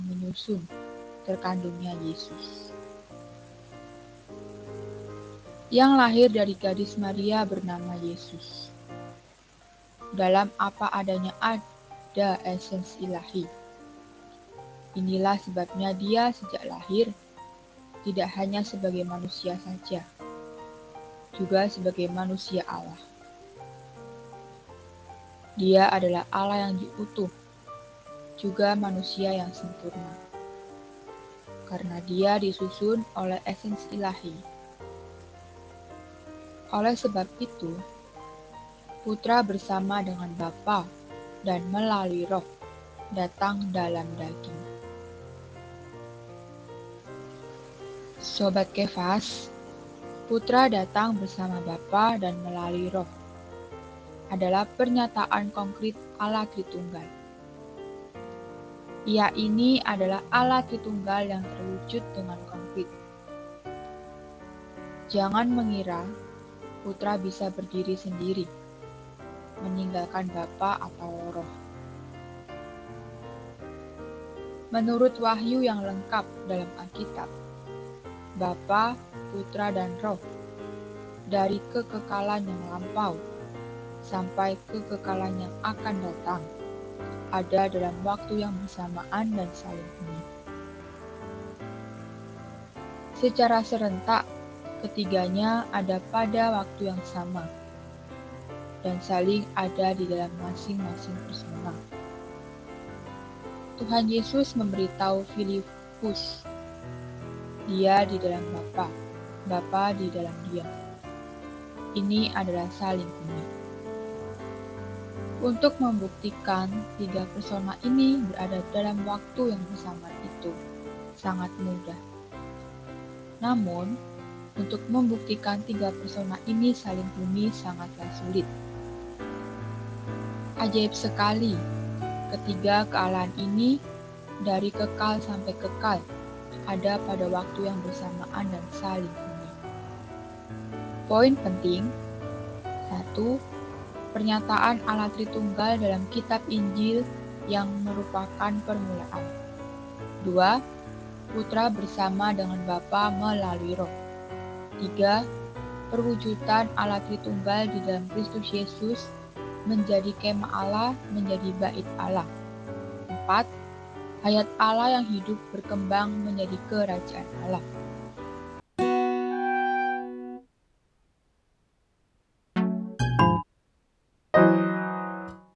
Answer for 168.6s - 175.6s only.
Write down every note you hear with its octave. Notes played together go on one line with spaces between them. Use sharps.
B3 F#4
G5
F#3 A3 C#4
A#1 B2 G#5 G6
D#2 G#2 F3 D4 B5
E3 F#3 C5 D#5